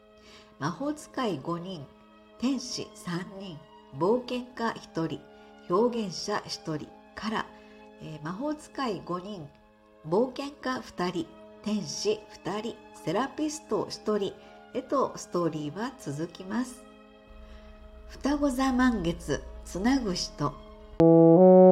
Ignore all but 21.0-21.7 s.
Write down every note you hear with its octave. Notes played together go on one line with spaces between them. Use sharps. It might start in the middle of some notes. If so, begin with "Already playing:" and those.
Already playing: E3
F#3